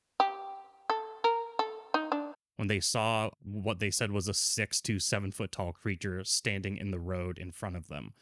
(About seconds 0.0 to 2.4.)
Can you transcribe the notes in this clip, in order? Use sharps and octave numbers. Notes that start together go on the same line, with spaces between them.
G4
A4
A#4
A4
D#4
D4